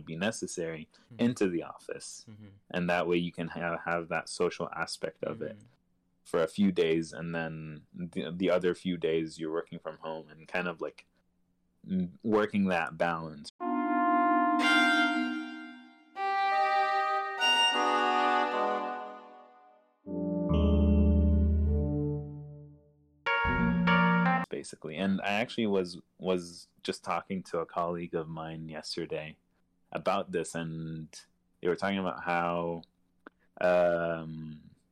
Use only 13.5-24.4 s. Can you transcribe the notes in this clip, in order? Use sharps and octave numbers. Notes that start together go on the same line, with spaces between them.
B3 D4 D#4 F4
F5 G5
G4
D#5
F#5 A#5 F7
B3 D4 F#4 G#4
G#3 B3 F#4
F2 G3 D4
D#2 G#3
D3
A#4 C#5
F1 C2 B2
F3 A#3
A#4 C#5 D5
C4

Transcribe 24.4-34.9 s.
basically and i actually was was just talking to a colleague of mine yesterday about this and they were talking about how um